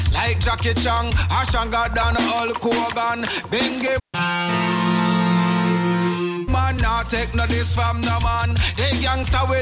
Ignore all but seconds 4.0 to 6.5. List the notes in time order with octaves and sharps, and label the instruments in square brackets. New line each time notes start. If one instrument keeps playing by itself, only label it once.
[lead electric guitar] F3 [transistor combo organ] G5 F6
[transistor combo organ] A2 A#4 [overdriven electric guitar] A3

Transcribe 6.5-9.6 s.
man not take no this from no man. The youngster we